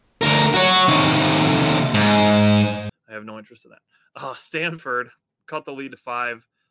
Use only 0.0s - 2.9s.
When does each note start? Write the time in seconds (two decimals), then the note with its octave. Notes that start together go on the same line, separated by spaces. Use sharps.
0.22 D2 A#4
0.54 F#4 C#5
0.88 C3 D#3
1.94 G#2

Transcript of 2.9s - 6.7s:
I have no interest in that. Uh, Stanford cut the lead to five.